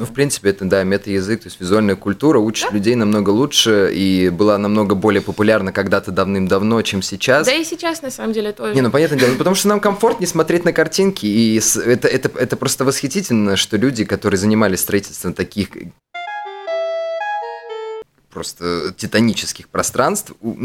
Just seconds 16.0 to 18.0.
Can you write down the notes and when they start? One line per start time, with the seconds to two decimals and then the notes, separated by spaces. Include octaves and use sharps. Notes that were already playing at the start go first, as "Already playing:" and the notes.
16.14 F5
16.27 G#5
16.46 G4
16.67 E5
17.20 G#5
17.42 A#4
17.70 A4